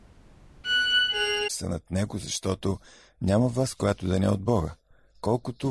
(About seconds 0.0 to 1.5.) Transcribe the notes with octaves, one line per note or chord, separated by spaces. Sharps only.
F#6
G#4 F7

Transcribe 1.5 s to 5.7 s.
са над него, защото няма власт, която да не е от Бога. Колкото